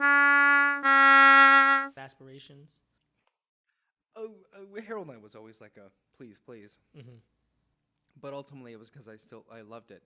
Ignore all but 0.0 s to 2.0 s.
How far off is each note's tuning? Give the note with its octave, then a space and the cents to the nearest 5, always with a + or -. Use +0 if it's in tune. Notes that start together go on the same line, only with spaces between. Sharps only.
C#4 +40
C#4 -20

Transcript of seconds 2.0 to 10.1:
aspirations? Oh, uh, Harold Night was always like a please, please. Mm-hmm. But ultimately, it was because I still I loved it.